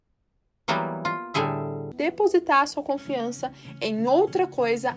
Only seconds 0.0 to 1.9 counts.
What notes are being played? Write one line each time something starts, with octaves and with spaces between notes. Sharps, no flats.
E3 F#3 G3 A#3 B3
F4
A2 D3 G3 G#4 E5